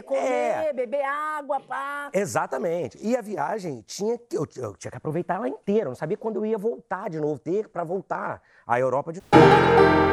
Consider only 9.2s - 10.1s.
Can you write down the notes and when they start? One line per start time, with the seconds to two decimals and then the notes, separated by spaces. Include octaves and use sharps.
9.33 F1 F2 C3 D#3 G#4
9.42 G4
9.51 G#4
9.77 G4